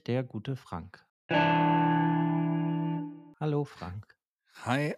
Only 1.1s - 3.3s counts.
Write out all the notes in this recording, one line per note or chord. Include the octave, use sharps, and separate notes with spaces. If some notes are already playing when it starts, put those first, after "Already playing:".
E3 D4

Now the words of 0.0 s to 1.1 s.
der gute Frank.